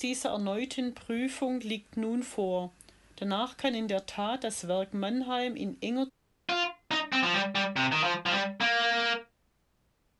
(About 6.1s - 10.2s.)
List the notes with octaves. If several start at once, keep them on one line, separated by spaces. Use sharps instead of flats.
F4
D#4
C4
F3
G3
G3
C3
D#3
F3
F3
G3
A#3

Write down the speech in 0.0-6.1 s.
dieser erneuten Prüfung liegt nun vor Danach kann in der Tat das Werk Mannheim in enger